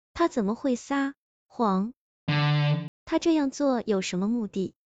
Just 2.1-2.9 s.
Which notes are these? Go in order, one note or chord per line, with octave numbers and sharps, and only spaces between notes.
D3